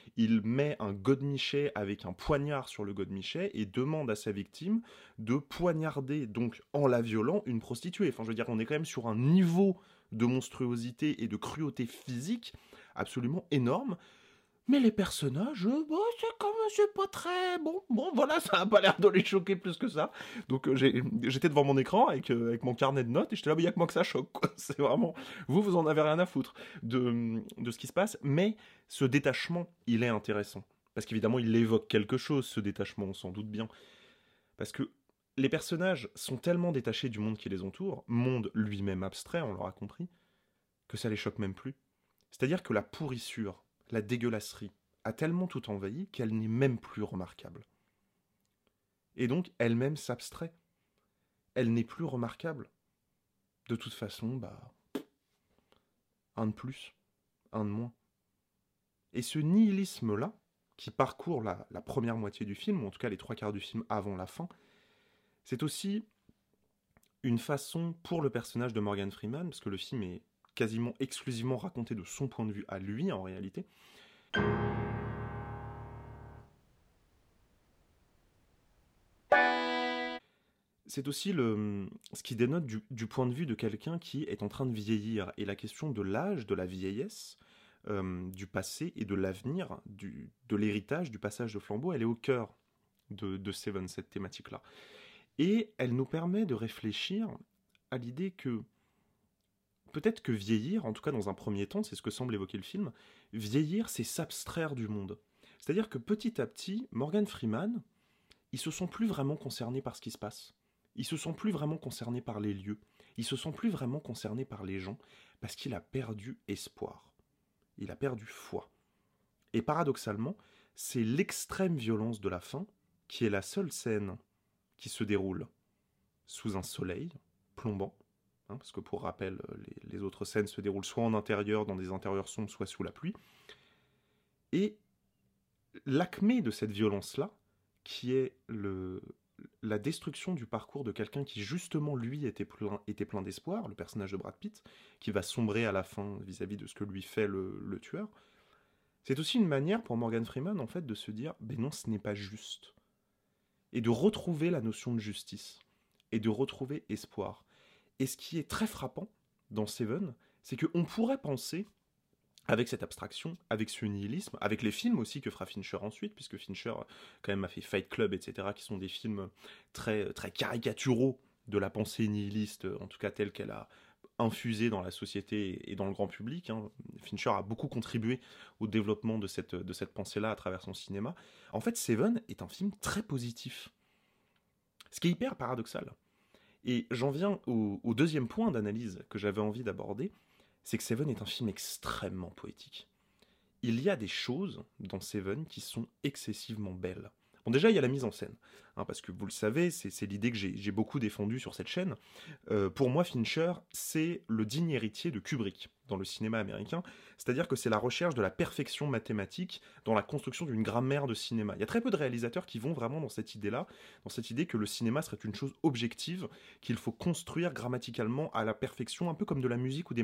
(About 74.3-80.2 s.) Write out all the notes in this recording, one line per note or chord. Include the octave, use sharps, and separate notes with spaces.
D1 A#2 G#3 G6 G7
B3 E4 D5 F#5 G#5